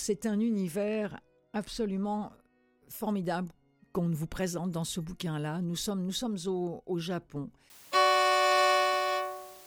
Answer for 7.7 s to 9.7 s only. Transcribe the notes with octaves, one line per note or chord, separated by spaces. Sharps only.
F#4 D5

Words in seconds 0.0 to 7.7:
univers absolument formidable qu'on vous présente dans ce bouquin-là. Nous sommes, nous sommes au Japon